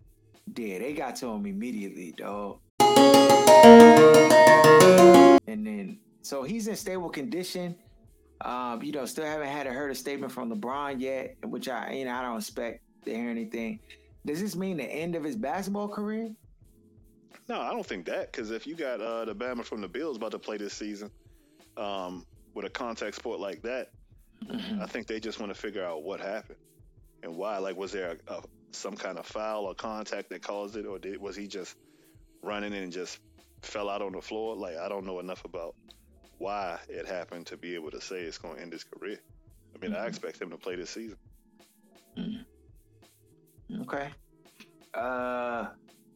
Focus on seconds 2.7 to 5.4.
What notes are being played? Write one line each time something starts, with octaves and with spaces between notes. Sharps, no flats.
G#4
C#4
G#4
G#4
D#4
A#3
D#4
D#3
D#4
D#4
D#3
D#3
F#3
F4
C#4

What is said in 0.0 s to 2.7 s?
Yeah, they got to him immediately, dog.